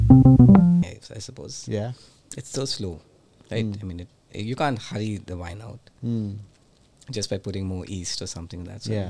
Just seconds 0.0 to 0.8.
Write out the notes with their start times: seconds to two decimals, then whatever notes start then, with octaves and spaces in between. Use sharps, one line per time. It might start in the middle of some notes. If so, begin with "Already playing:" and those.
Already playing: B1 A2
0.10 C3 C4
0.25 C3 C4
0.39 B2 B3
0.48 G2 G3
0.58 F3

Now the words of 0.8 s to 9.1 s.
I, I suppose Yeah. it's so slow, right? Mm. I mean, it, you can't hurry the wine out Hmm. just by putting more yeast or something. That's Yeah.